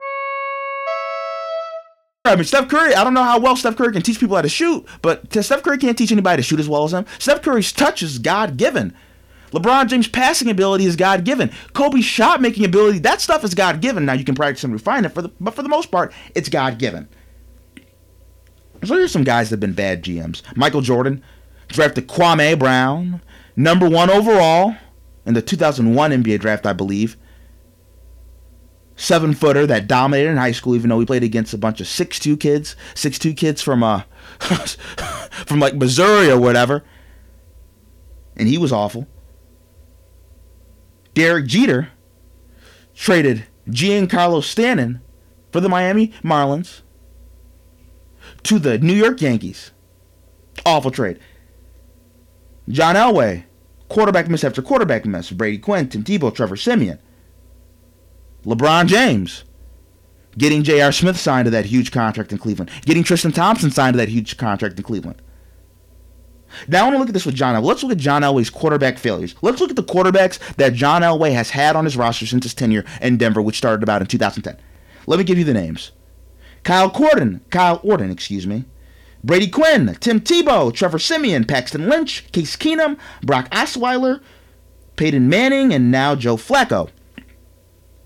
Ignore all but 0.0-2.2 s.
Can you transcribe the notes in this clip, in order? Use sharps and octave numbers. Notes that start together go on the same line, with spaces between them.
C#5
E5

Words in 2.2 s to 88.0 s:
I mean, Steph Curry. I don't know how well Steph Curry can teach people how to shoot, but Steph Curry can't teach anybody to shoot as well as him. Steph Curry's touch is God given. LeBron James' passing ability is God given. Kobe's shot making ability, that stuff is God given. Now you can practice and refine it, for the, but for the most part, it's God given. So here's some guys that have been bad GMs. Michael Jordan drafted Kwame Brown, number one overall in the 2001 NBA draft, I believe. Seven footer that dominated in high school, even though he played against a bunch of six-two kids, six-two kids from uh from like Missouri or whatever, and he was awful. Derek Jeter traded Giancarlo Stanton for the Miami Marlins to the New York Yankees. Awful trade. John Elway, quarterback miss after quarterback miss. Brady Quinn, Tim Tebow, Trevor Siemian, LeBron James getting J.R. Smith signed to that huge contract in Cleveland. Getting Tristan Thompson signed to that huge contract in Cleveland. Now I want to look at this with John Elway. Let's look at John Elway's quarterback failures. Let's look at the quarterbacks that John Elway has had on his roster since his tenure in Denver, which started about in 2010. Let me give you the names. Kyle Corden, Kyle Orton, excuse me. Brady Quinn, Tim Tebow, Trevor Siemian, Paxton Lynch, Case Keenum, Brock Osweiler, Peyton Manning, and now Joe Flacco.